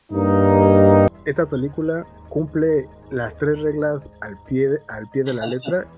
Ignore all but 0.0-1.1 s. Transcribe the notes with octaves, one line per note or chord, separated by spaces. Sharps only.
G2 G3 A#3 D#4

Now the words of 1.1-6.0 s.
esta película cumple las tres reglas al pie, al pie de la letra.